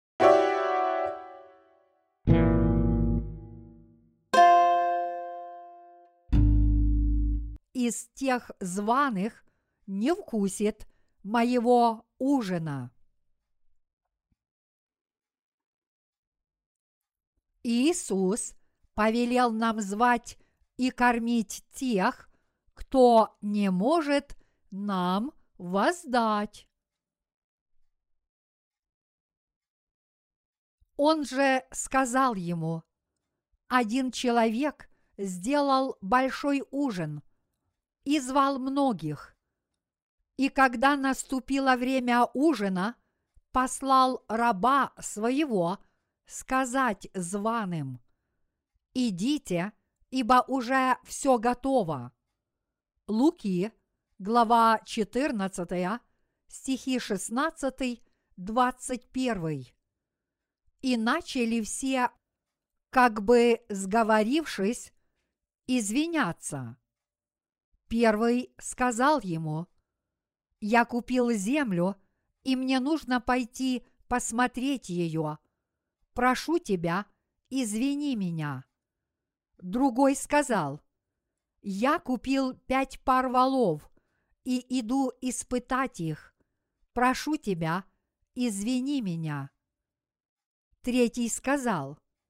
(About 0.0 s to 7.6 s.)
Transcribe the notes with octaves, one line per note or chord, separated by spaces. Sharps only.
E4 F#4 G4 C#5 D5 E5
G#1 A#2 E3
F4 C5
G#1 D4